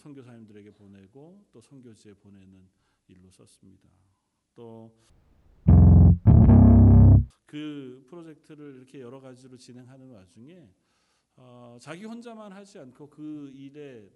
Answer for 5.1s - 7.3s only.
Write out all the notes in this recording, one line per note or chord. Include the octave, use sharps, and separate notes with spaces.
C2 F2
E1 D2 A2
C2 G2 A#3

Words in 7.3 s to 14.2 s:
그 프로젝트를 이렇게 여러 가지로 진행하는 와중에 어, 자기 혼자만 하지 않고 그 일에